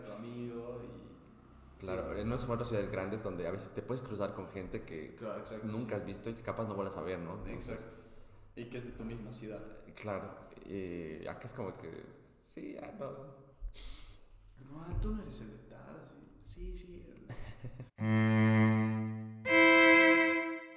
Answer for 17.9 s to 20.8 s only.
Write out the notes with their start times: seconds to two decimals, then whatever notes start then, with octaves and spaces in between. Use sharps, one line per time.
18.01 A2
19.48 E4 C5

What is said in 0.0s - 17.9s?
tu amigo y... Claro, sí, en unas ciudades grandes donde a veces te puedes cruzar con gente que Claro, exacto. nunca sí. has visto y que capaz no vuelvas a ver, ¿no? Entonces, Exacto. Y que es de tu misma ciudad. Claro, y acá es como que, sí, ya no. No, ah, tú no eres el de tal, sí. Sí, sí. el-